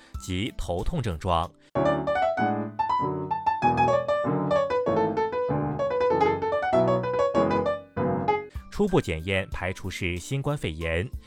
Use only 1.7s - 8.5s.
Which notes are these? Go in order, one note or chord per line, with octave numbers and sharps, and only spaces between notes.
D2 D3 F#3 C#4 E4 C#5
D5
D5
F#5
E5
A2 G#3 D4 F#5
A5
B5
F#2 D3 F#3
A5
A5
E1 E2 B2 F#3 G#5
G#5
C#5
D5
D5
F#1 F#2 D3 F#3
D5
C#5
B4
G#1 G#2 E3 A3 C#5
A4
A4
B4
E1 D2 D3
C#5
B4
B4
F#1 F#2 E3 A4
G#4
A4
A4
D5
F#5
B1 B2 F#3 B3 E4 E5
C#5
B4
B4
C#5
F#1 F#2 E3 G#3 B3 C#5
B4
D5
G#1 F#2 C#3 F#3 B3 B4
G#4